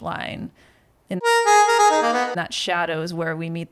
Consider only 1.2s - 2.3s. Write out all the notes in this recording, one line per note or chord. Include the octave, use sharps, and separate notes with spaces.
A#4
G#4
A#4
G#4
D#4
A#3
B3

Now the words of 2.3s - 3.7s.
that shadow is where we meet